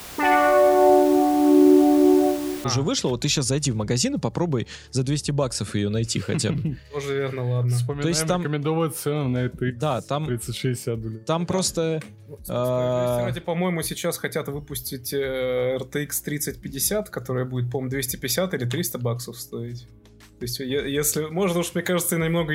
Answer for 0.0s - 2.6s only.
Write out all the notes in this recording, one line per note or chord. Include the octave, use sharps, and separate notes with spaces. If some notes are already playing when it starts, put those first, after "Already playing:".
D4 F#4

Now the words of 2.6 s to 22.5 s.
а. уже вышла, вот ты сейчас зайди в магазин и попробуй за 200 баксов ее найти хотя бы. Тоже верно, ладно. Вспоминаем То есть там... рекомендованную цену на это Да, там... 3060, блядь. Там просто... А, ради, по-моему, сейчас хотят выпустить э, RTX 3050, которая будет, по-моему, 250 или 300 баксов стоить. То есть, если... Можно уж, мне кажется, и немного